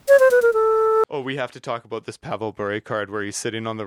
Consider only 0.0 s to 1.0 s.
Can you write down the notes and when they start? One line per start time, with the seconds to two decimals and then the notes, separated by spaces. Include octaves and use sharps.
0.09 C#5
0.20 C5
0.31 B4
0.42 A#4
0.53 A4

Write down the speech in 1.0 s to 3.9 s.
Oh, we have to talk about this Pavel Bure card where he's sitting on the